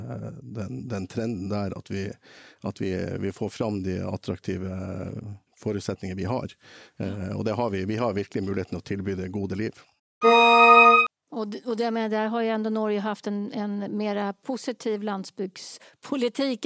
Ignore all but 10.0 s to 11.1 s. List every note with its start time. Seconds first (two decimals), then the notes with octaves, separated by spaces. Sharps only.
10.24 A#3 D#6